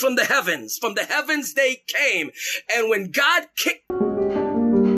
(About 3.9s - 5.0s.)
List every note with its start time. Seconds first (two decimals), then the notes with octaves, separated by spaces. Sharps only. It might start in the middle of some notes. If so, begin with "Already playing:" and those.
Already playing: C#4 F#4
4.00 G#3
4.17 G4
4.35 D4
4.54 A#3
4.72 G3